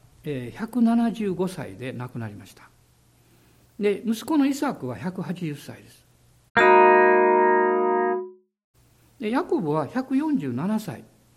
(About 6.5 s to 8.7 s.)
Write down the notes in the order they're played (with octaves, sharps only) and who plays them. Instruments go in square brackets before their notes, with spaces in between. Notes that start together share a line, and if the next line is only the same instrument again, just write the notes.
[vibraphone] G#3 F#4 B5 [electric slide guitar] A#3 D#4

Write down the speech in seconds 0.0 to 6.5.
175歳で亡くなりました。で息子のイサクは180歳です。